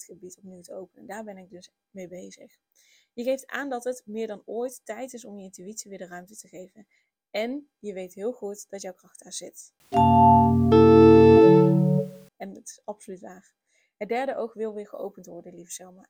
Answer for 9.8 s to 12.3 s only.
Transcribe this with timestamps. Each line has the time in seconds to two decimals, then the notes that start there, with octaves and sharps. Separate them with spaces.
9.94 F#2 C3 A#3 F5 A5
10.72 E4 A4
11.44 D3 F#3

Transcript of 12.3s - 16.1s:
En dat is absoluut waar. Het derde oog wil weer geopend worden, lieve Selma.